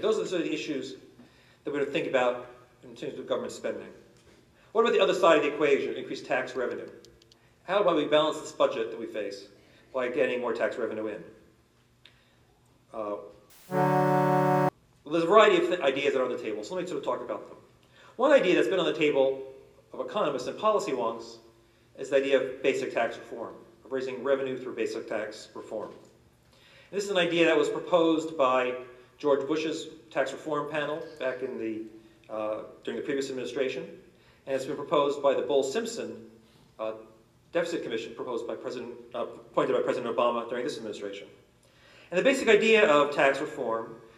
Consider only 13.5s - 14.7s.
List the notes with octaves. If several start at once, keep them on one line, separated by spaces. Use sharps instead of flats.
D3 F#3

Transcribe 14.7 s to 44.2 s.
well, there's a variety of ideas that are on the table, so let me sort of talk about them. One idea that's been on the table of economists and policy wonks is the idea of basic tax reform, of raising revenue through basic tax reform. And this is an idea that was proposed by George Bush's tax reform panel back in the, uh, during the previous administration, and it's been proposed by the Bowles-Simpson uh, deficit commission proposed by President, uh, appointed by President Obama during this administration. And the basic idea of tax reform